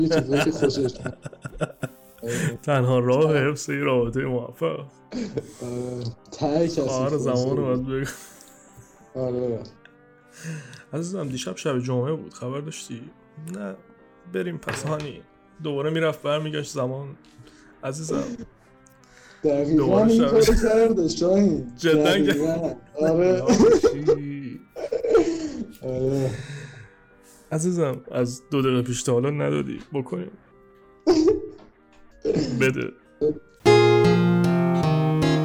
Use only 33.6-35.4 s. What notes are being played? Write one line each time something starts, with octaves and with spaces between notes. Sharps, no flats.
A#2 F4 G#4
F3
C3
D#3
C3 C#4 F4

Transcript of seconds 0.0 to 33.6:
یه چیزایی که خوشش تنها راه حفظ این رابطه موفق ته کسی آره زمان رو باید بگم آره عزیزم دیشب شب جمعه بود خبر داشتی؟ نه بریم پس. هانی دوباره می‌رفت برمیگشت زمان. عزیزم. دقیقا این کار کرده شاهین. جدا آره. عزیزم از دو دقیقه پیش تا حالا ندادی. بکنیم. بده.